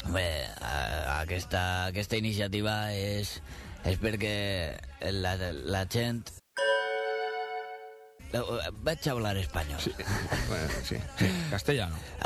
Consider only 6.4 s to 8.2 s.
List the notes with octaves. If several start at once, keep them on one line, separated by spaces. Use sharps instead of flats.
A4 C#5 F#5 B5 G6